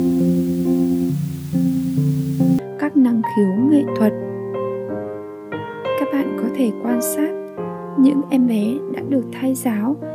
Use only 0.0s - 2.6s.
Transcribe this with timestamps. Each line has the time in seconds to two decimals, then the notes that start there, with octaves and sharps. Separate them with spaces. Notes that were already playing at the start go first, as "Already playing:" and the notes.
Already playing: F3 C4 F4
0.20 F3
0.65 C4 F4
1.09 D3
1.53 F3 C4
1.97 D3
2.40 F3 C4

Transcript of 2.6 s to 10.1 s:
các năng khiếu nghệ thuật. Các bạn có thể quan sát, những em bé đã được thay giáo